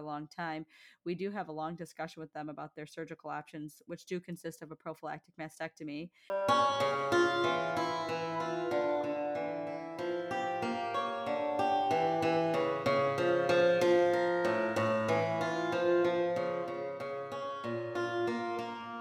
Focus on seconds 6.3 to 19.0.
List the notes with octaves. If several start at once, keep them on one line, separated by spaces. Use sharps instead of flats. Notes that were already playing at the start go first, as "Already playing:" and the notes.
Already playing: G3
C#4
C#3
F4
E3
E4
E3
F4
D3
D3
E3
E4
F3
G4
A#3
C#5
D3
G4
E3
E3
C#3
C#3
F3
F3
F3
A#4
A2
A2
E3
F4
F3
F3
C#3
C#3
C#3
C#4
A#2
F4
A#3
A#3